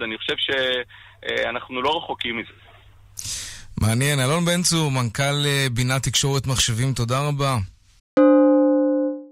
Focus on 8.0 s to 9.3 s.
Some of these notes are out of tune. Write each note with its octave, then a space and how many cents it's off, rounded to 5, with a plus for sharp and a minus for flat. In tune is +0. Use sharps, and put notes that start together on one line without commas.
D4 +0 C5 +0